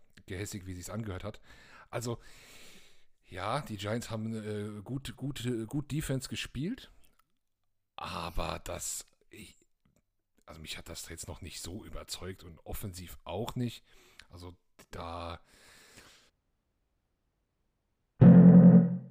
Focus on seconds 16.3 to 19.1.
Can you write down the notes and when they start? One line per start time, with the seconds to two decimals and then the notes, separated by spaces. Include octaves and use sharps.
18.21 C3 F3 F#3 A3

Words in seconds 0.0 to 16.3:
gehässig, wie sie es angehört hat. Also, ja, die Giants haben äh, gut, gut, äh, gut Defense gespielt, aber das, ich, also mich hat das jetzt noch nicht so überzeugt und offensiv auch nicht. Also da,